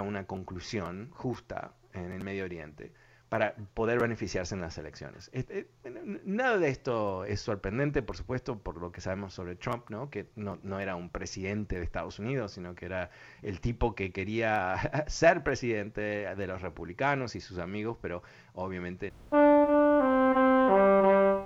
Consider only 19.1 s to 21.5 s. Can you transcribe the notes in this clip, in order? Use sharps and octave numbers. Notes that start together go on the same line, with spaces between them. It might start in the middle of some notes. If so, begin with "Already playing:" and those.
D4
D4
C4
C4
G3
G3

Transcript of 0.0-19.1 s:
una conclusión justa en el Medio Oriente para poder beneficiarse en las elecciones. Este, nada de esto es sorprendente, por supuesto, por lo que sabemos sobre Trump, ¿no? que no, era un presidente de Estados Unidos, sino que era el tipo que quería ser presidente de los republicanos y sus amigos, pero obviamente